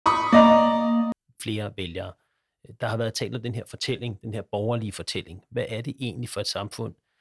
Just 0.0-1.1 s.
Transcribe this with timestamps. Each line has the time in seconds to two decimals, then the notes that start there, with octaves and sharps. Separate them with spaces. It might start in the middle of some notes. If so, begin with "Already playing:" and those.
0.06 B5 C#6 D#6
0.33 A#3 D5 D#5 A#5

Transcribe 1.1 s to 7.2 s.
flere vælgere? Der har været talt om den her fortælling, den her borgerlige fortælling. Hvad er det egentlig for et samfund,